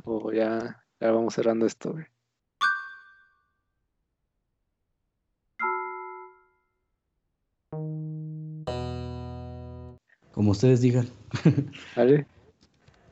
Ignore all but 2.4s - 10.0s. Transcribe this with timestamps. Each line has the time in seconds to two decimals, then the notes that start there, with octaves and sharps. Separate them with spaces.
2.61 C#6 D6 F#6 G6
5.59 F#4 A5 B5 E6 F6 C7
7.73 D#3
8.67 E2 B2